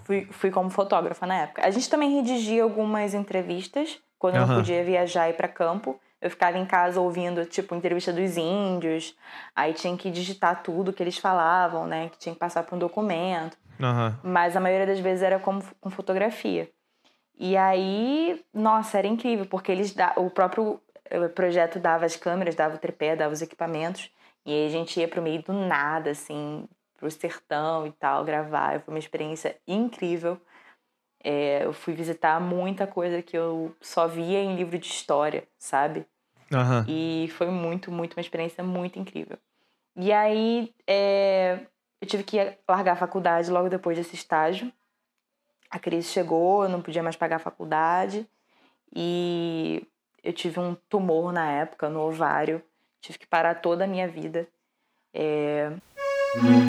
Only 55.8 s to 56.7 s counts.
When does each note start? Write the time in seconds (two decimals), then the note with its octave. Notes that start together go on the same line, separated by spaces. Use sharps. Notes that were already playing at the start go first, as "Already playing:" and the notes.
55.95 C#5
56.33 A#2 B3 G#5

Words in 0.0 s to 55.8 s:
Fui, fui como fotógrafa na época. A gente também redigia algumas entrevistas quando eu Aham. não podia viajar e ir para campo. Eu ficava em casa ouvindo, tipo, entrevista dos índios. Aí tinha que digitar tudo que eles falavam, né? Que tinha que passar por um documento. Aham. Mas a maioria das vezes era como, com fotografia. E aí, nossa, era incrível, porque eles da, o próprio eh, projeto dava as câmeras, dava o tripé, dava os equipamentos. E aí a gente ia pro meio do nada, assim, pro sertão e tal, gravar. Foi uma experiência incrível. É, eu fui visitar muita coisa que eu só via em livro de história, sabe? Aham. E foi muito, muito, uma experiência muito incrível. E aí, é, eu tive que largar a faculdade logo depois desse estágio. A crise chegou, eu não podia mais pagar a faculdade. E eu tive um tumor na época, no ovário. Tive que parar toda a minha vida. É,